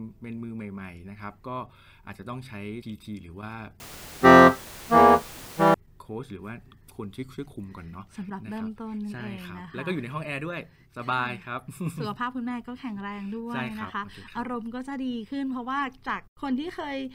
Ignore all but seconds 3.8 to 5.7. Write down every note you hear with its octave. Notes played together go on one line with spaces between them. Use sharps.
F2 C3 F3 C4 G4
E2 E3 A#3
E3 G3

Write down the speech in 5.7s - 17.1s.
โค้ชหรือว่าคนที่ช่วยคุมก่อนเนาะสำหรับนะคเริ่มต้นนั่นใช่เองครับนะคะแล้วก็อยู่ในห้องแอร์ด้วยสบายครับสุขภาพคุณแม่ก็แข็งแรงด้วยใช่ครับนะคะโอเคครับอารมณ์ก็จะดีขึ้น เพราะว่าจากคนที่เคย